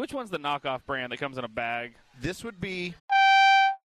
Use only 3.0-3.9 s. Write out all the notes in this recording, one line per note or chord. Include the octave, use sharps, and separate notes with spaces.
G5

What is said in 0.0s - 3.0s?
Which one's the knockoff brand that comes in a bag? This would be